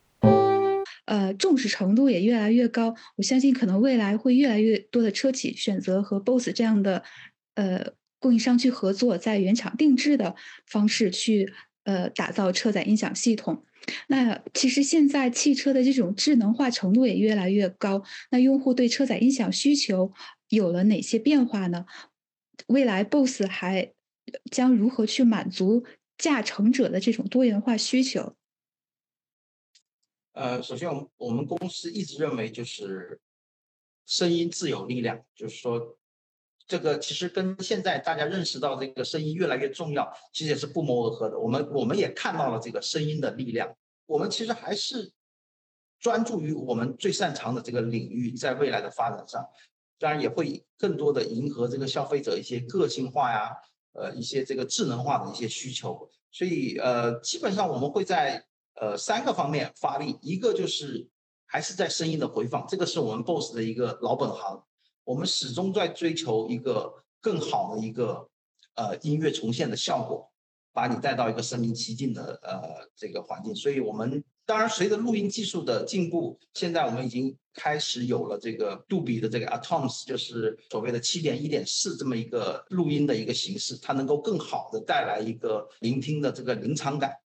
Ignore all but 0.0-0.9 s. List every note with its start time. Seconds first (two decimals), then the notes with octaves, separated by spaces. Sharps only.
0.24 A2 G4